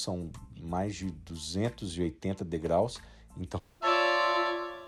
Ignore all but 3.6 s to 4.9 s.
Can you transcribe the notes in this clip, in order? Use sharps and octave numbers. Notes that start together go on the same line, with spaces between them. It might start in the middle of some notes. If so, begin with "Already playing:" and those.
F4 C#5 D5 E5 A5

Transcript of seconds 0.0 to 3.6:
são mais de 280 degraus, então